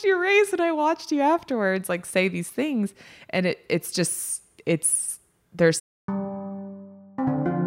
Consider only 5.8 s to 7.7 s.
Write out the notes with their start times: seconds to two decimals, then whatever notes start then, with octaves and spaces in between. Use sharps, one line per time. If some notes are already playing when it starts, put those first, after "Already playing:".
6.08 G3
7.18 C4
7.27 D3 D4
7.46 F3 F4